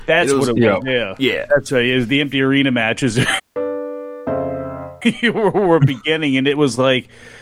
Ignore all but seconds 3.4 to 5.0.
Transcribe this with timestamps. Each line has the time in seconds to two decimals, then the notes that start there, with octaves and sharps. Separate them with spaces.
3.56 D4 B4
4.27 F2 C#3 C5 E5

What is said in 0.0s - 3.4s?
that's And what it yeah. was. Yeah, Yeah. that's right. It was the empty arena matches